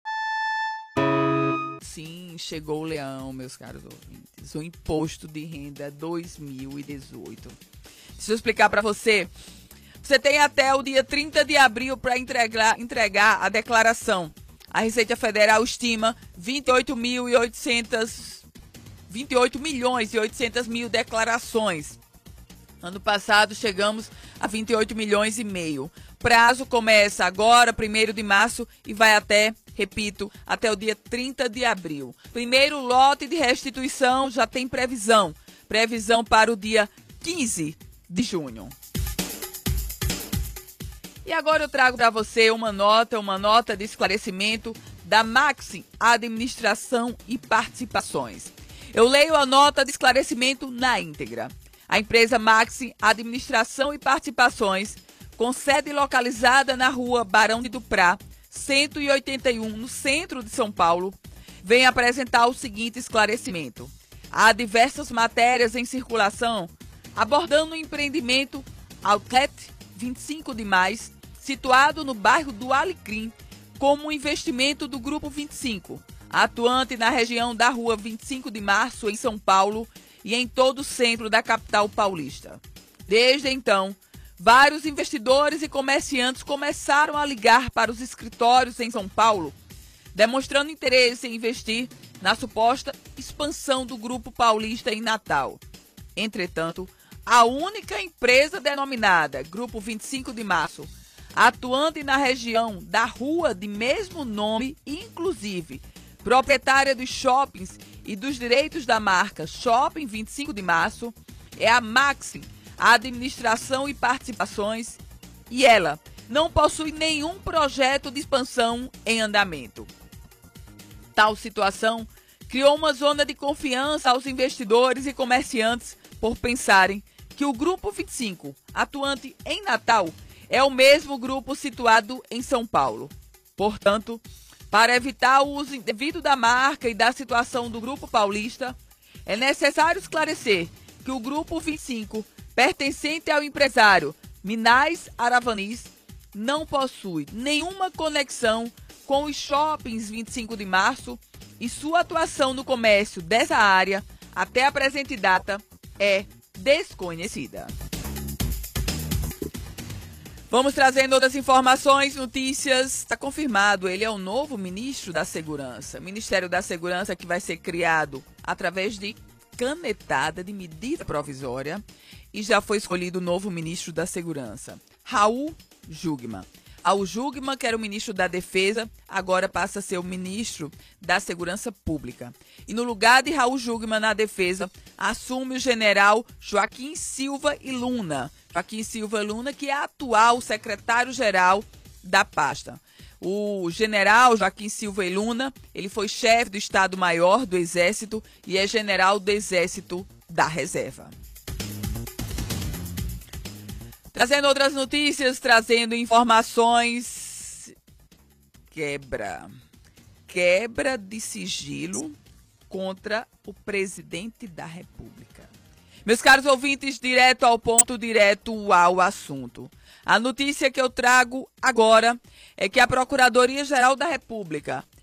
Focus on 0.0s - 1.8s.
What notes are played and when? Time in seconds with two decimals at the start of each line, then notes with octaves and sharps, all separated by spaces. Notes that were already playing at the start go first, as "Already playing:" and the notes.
0.06 A5
0.97 C#3 E4 D#6